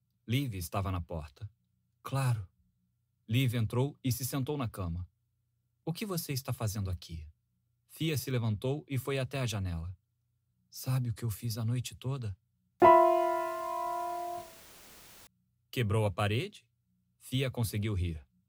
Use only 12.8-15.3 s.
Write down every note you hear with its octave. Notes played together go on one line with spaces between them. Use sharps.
F4 E5 B5